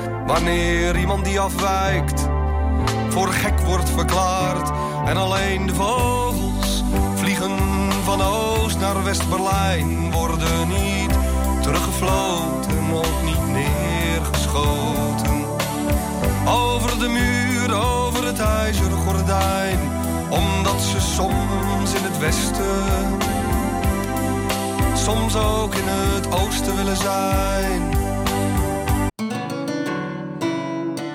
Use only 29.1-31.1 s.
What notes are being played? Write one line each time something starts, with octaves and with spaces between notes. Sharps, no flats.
A3
E2 C#3 E3 B3
C#4
D4
E2 D3 F#3
F#2 C#3 E3 E4
D3 D4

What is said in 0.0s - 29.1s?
Wanneer iemand die afwijkt, voor gek wordt verklaard. En alleen de vogels vliegen van Oost naar West-Berlijn. Worden niet teruggefloten, ook niet neergeschoten. Over de muur, over het ijzeren gordijn. Omdat ze soms in het westen, soms ook in het oosten willen zijn.